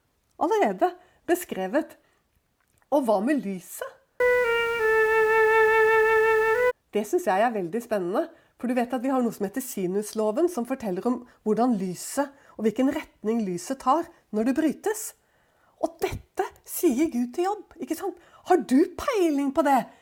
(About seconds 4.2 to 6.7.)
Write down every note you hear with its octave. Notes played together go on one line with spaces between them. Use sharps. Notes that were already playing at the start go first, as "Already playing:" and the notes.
Already playing: B4
A#4
A4
B4